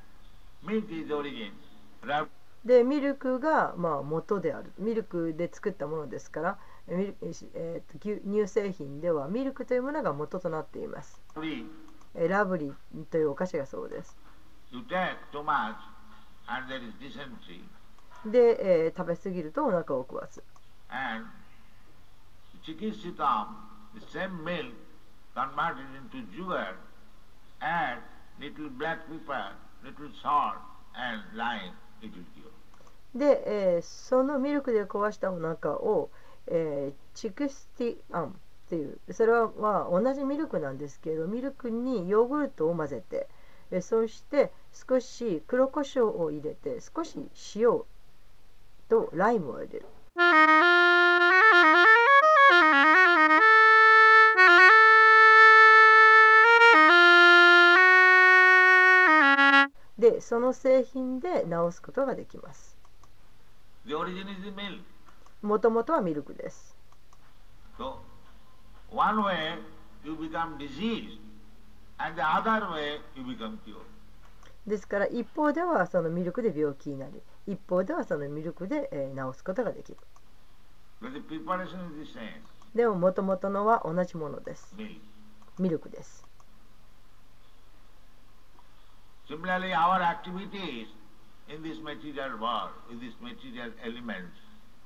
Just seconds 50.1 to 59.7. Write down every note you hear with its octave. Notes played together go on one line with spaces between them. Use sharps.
F4
D#4
D#4
F4
F4
F#4
A4
F4
D#4
F4
A4
A#4
C#5
D#5
C#5
F4
D#4
C#4
D#4
F#4
F4
D#4
D#4
A4
F#4
F4
F#4
A4
A#4
A#4
D#4
F4
F#4
D#4
C#4
C#4
C#4